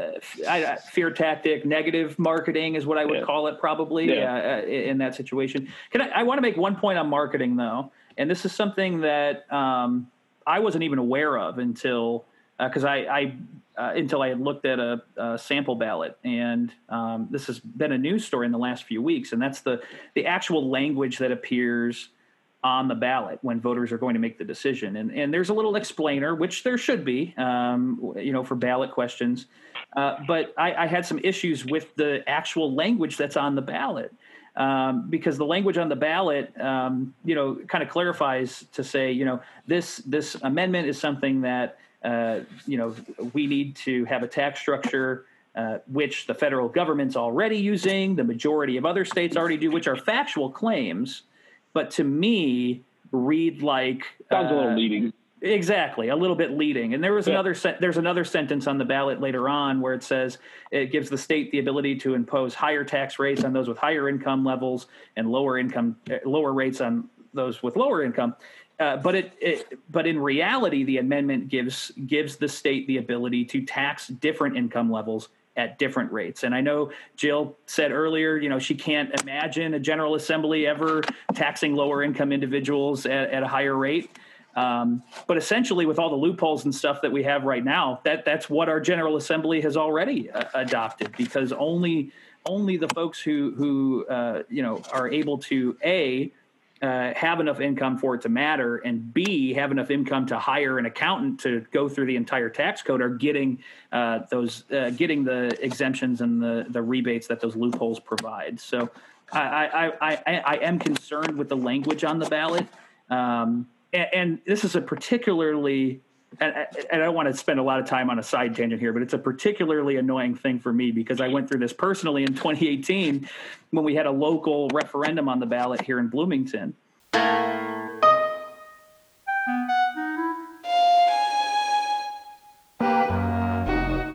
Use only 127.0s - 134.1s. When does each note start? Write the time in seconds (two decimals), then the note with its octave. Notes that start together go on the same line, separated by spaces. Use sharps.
127.13 A2 A3 A#3
128.03 D#5
129.28 G5
129.47 B3
129.68 F#5
129.96 D#4
130.16 E4
130.67 F5
131.11 G#5
132.80 A#3 G4 B4
133.10 F#2 A#3
133.66 F1 D#4 F#4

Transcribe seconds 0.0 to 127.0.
fear tactic, negative marketing is what I would yeah. call it, probably yeah. uh, in that situation. Can I, I want to make one point on marketing though, and this is something that um, I wasn't even aware of until because uh, I, I uh, until I had looked at a, a sample ballot, and um, this has been a news story in the last few weeks, and that's the the actual language that appears on the ballot when voters are going to make the decision. And and there's a little explainer, which there should be, um, you know, for ballot questions. Uh, but I, I, had some issues with the actual language that's on the ballot. Um, because the language on the ballot, um, you know, kind of clarifies to say, you know, this this amendment is something that uh, you know, we need to have a tax structure uh, which the federal government's already using, the majority of other states already do, which are factual claims, but to me read like sounds uh, a little uh, leading. Exactly, a little bit leading. And there was yeah. another se- there's another sentence on the ballot later on where it says it gives the state the ability to impose higher tax rates on those with higher income levels and lower income uh, lower rates on those with lower income. Uh, but it, it, but in reality, the amendment gives gives the state the ability to tax different income levels at different rates. And I know Jill said earlier, you know, she can't imagine a General Assembly ever taxing lower income individuals at, at a higher rate. Um, but essentially, with all the loopholes and stuff that we have right now, that that's what our General Assembly has already uh, adopted. Because only only the folks who who uh, you know are able to a uh, have enough income for it to matter, and B, have enough income to hire an accountant to go through the entire tax code, are getting uh, those uh, getting the exemptions and the the rebates that those loopholes provide. So, I I, I, I am concerned with the language on the ballot, um, and, and this is a particularly and, and, I don't want to spend a lot of time on a side tangent here, but it's a particularly annoying thing for me because I went through this personally in 2018 when we had a local referendum on the ballot here in Bloomington.